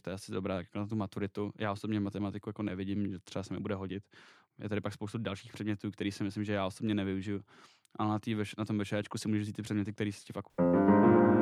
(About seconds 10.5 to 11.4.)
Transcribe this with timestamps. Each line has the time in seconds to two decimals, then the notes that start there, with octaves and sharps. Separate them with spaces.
10.58 F2
10.73 G2
10.88 G#2
11.03 A#2
11.15 G#2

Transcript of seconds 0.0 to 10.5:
to je asi dobrá jako na tu maturitu. Já osobně matematiku jako nevidím, že třeba se mi bude hodit. Je tady pak spoustu dalších předmětů, který si myslím, že já osobně nevyužiju. Ale na, tý, na tom vešéčku si můžeš vzít ty předměty, které si ti fakt